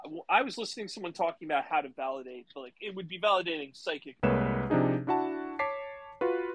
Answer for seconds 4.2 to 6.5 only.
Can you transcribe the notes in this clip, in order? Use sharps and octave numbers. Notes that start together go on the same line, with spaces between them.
C2 G#3 A#3 B4 C#5 E7
C3 F3 D4 D#4 G#4
D4 E4 F#4 F#5 A5
C#5 A5 D6 B6 C7
F4 F#4 B4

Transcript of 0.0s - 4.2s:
was listening to someone talking about how to validate, like it would be validating psychic